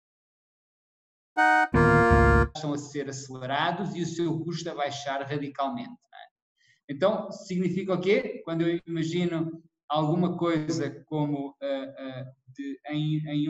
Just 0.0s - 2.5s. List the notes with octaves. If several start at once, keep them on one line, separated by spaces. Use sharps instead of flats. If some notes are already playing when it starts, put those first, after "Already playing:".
D#4 F#5
D1 D#3 A#3 B3 F4
G#1 C#2 A3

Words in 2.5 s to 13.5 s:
estão a ser acelerados e o seu custo a baixar radicalmente. Né? Então, significa o quê? Quando eu imagino alguma coisa como uh, uh, de, em, em,